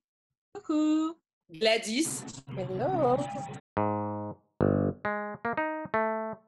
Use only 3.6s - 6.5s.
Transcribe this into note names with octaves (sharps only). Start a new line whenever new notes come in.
G#2
G1
G#3
A#3
D#4
A3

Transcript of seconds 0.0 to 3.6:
Coucou. Gladys. Hello.